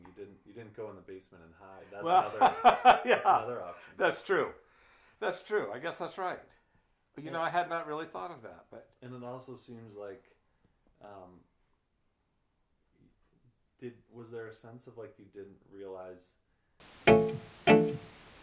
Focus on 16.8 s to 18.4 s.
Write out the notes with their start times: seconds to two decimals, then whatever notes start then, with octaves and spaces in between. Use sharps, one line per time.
17.08 E3 A3 C#4 F4
17.67 E3 A3 D4 F4